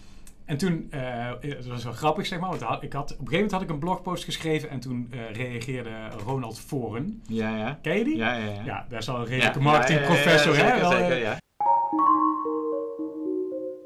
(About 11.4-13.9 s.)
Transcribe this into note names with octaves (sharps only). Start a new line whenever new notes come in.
G#5
C#5 A#5
D#4
C#6
C6
D#4
A#4
C#5
D#4
F#4
C5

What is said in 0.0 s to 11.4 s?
En toen, eh dat was wel grappig zeg maar, want ik had, op een gegeven moment had ik een blogpost geschreven en toen eh, reageerde Ronald Voren. Ja, ja. Ken je die? Ja, ja, ja. Ja, best wel een redelijke marketingprofessor. hè? eh.